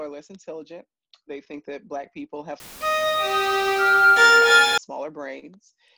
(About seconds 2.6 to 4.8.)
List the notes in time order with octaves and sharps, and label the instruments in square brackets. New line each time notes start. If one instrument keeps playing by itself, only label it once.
[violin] D#5 [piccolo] D#6
[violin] G4
[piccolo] F6
[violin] A#4 A6
G#5 A6